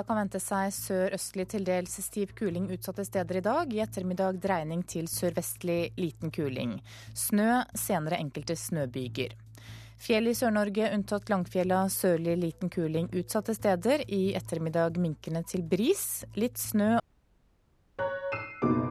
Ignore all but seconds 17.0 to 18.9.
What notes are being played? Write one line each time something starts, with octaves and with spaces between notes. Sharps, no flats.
C#5 A#5 F#6
E6 C7 D#7 E7
F#1 B2 A#3 D#4 D6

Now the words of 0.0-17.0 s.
kan vente seg sørøstlig til dels stiv kuling utsatte steder i dag. I ettermiddag dreining til sørvestlig liten kuling. Snø, senere enkelte snøbyger. Fjell i Sør-Norge unntatt Langfjella sørlig liten kuling utsatte steder. I ettermiddag minkende til bris. Litt snø